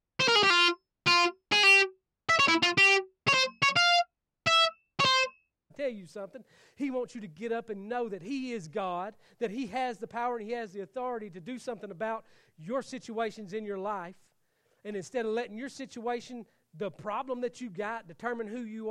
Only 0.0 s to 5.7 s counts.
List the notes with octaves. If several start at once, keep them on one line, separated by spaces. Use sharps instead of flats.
C5
A#4
G#4
G4
F4
F4
G#4
G4
E5
C#5
E4
F4
G4
C#5
C5
C#5
F5
E5
C#5
C5